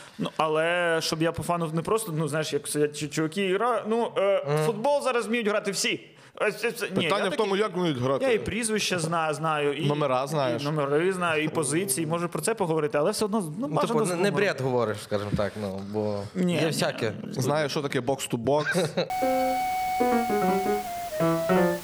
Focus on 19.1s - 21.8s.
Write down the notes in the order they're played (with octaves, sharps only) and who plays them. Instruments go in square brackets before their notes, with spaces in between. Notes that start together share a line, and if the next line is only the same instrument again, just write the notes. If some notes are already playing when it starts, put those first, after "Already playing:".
Already playing: [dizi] F#5
[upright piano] C4
B3
A#3
G#3
F#3
G3
G#3
[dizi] F#5
F5
D#5
[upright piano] E3 [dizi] E5
[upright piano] F#3
[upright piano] F3 [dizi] D5